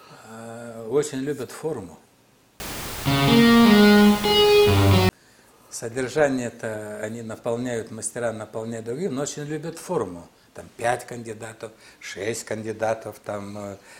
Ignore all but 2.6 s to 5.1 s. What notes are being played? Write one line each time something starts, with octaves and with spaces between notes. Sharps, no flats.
C#3
A#3
G#3
G#4
G2
F#3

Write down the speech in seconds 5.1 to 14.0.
Содержание-то они наполняют, мастера наполняют другим, но очень любят форму. Там пять кандидатов, шесть кандидатов там,